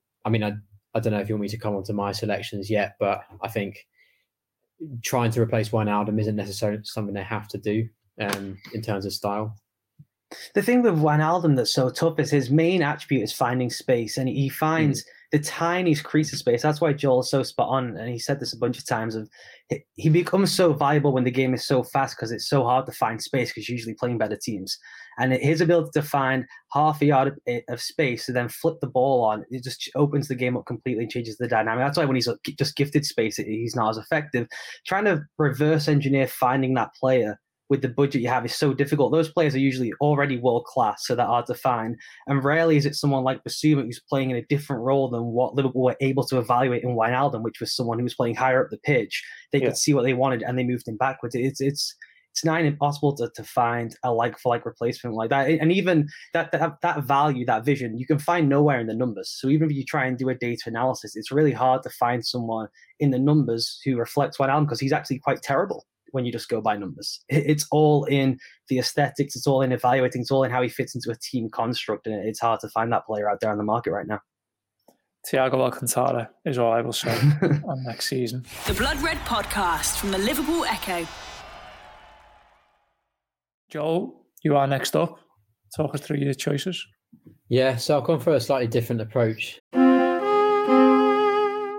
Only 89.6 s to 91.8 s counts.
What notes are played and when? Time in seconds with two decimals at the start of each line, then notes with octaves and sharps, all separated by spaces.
89.74 C4 F4
90.22 G#4
90.68 C4 G#4